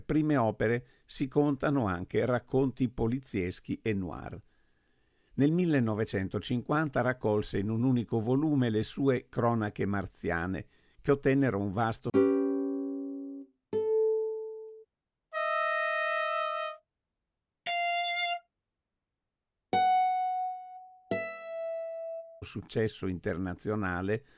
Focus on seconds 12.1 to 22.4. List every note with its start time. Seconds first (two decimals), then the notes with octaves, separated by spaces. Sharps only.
12.14 C#4 G4 B4
13.73 A4
15.34 D#5 E5
17.67 F5
19.73 F#5
21.11 E5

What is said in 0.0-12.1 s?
prime opere si contano anche racconti polizieschi e noir. Nel 1950 raccolse in un unico volume le sue Cronache marziane, che ottennero un vasto